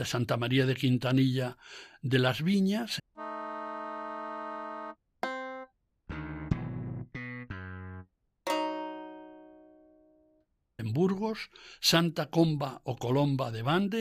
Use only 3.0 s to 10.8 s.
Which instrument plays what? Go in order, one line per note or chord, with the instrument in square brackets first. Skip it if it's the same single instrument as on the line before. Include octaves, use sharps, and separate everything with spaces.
[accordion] A3 D#4
[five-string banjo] C4
[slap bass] D2 D#3
G#1 B2 E3 F#3
B2
F#2
[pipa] F#3 D#4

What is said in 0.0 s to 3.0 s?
de Santa María de Quintanilla de las Viñas